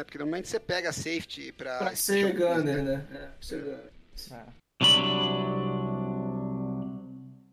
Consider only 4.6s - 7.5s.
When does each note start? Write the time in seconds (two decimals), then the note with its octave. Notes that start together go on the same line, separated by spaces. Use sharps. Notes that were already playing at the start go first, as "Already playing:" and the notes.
4.81 C2 C3 F#3 D4 B5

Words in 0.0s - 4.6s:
Porque normalmente você pega safety pra. Pra ser gunner, né? É, pra ser gunner. É.